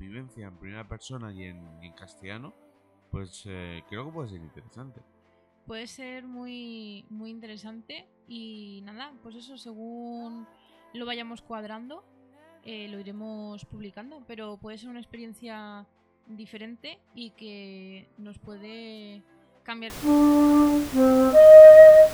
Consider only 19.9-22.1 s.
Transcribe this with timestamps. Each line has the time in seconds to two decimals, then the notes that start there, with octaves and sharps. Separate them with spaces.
20.02 D4
20.92 C4
21.32 D#5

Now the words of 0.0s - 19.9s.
vivencia en primera persona y en, y en castellano, pues eh, creo que puede ser interesante. puede ser muy, muy interesante y nada, pues eso según lo vayamos cuadrando eh, lo iremos publicando, pero puede ser una experiencia diferente y que nos puede cambiar